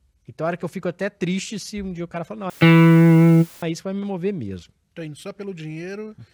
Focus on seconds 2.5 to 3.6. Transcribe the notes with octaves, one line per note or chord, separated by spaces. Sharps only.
E3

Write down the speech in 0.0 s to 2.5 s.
Então, a hora que eu fico até triste se um dia o cara fala, não,